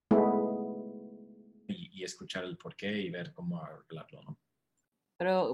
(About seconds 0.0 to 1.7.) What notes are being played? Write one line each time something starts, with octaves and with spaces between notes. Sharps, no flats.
G#3 A3 B3 E4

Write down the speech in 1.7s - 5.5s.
y, escuchar el porqué y ver cómo arreglarlo, ¿no? Pero